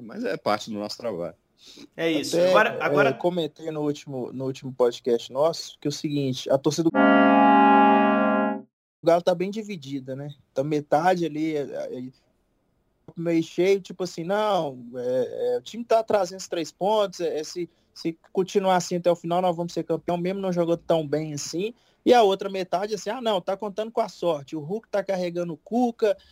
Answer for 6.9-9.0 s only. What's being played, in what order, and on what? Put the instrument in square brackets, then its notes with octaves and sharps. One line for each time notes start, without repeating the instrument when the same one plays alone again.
[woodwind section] C3 G#3 A#3 C#4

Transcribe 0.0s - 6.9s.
Mas é parte do nosso trabalho. É isso. Até, agora, agora... É, comentei no último, no último podcast nosso que é o seguinte, a torcida do